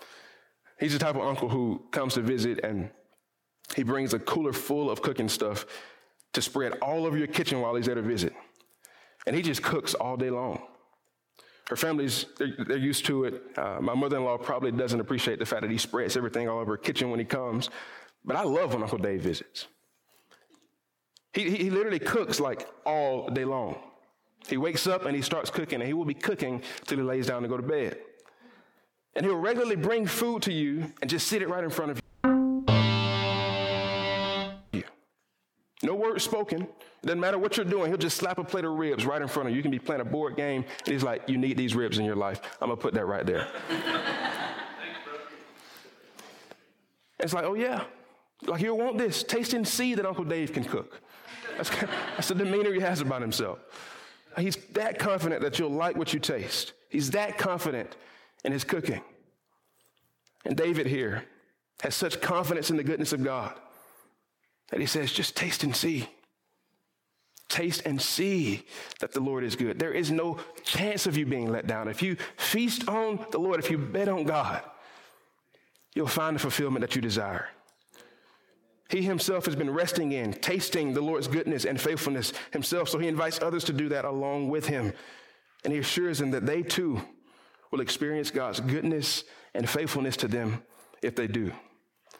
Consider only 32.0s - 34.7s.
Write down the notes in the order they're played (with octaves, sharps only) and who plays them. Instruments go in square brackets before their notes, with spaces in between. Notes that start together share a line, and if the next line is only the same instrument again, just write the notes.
[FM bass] C4
[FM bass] A2 [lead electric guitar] G3 D4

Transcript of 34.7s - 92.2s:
you. No word spoken. It doesn't matter what you're doing. He'll just slap a plate of ribs right in front of you. You can be playing a board game, and he's like, You need these ribs in your life. I'm going to put that right there. it's like, Oh, yeah. Like, you'll want this. Taste and see that Uncle Dave can cook. That's, that's the demeanor he has about himself. He's that confident that you'll like what you taste. He's that confident in his cooking. And David here has such confidence in the goodness of God he says, just taste and see. Taste and see that the Lord is good. There is no chance of you being let down. If you feast on the Lord, if you bet on God, you'll find the fulfillment that you desire. He himself has been resting in, tasting the Lord's goodness and faithfulness himself, so he invites others to do that along with him. And he assures them that they too will experience God's goodness and faithfulness to them if they do.